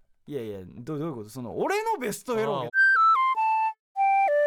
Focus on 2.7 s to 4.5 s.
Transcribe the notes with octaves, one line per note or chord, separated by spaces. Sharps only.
G6
E6
C6
A5
G5
D5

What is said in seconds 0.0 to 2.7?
いやいやどうどういうこと？その俺のベストエロゲだから。